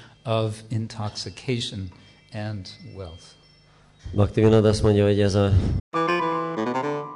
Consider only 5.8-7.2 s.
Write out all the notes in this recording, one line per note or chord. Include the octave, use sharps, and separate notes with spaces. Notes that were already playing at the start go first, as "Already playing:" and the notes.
E3 D6
F3 C6
E3 B5
C6
A2
B2
C3
D3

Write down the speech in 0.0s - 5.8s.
of intoxication and wealth. Bhaktivinoda azt mondja, hogy ez a